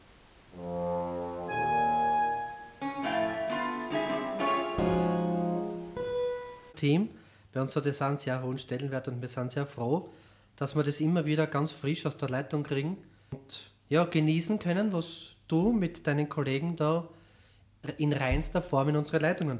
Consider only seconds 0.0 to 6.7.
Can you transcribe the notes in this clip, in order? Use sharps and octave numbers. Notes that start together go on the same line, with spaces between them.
F2
D#2 A#2 G#5
C#4
F2 A2 A3 C4 F5 G5
A3 B3 F4
G3 D#4 G#4 E5
G3 C4
A3 C#4 F4 G#4 C#5 F5
F3 G#3 C#4 D#4 F4 F#4
B4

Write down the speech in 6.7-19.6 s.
Team. Bei uns hat das einen sehr hohen Stellenwert und wir sind sehr froh, dass wir das immer wieder ganz frisch aus der Leitung kriegen und ja, genießen können, was du mit deinen Kollegen da in reinster Form in unsere Leitungen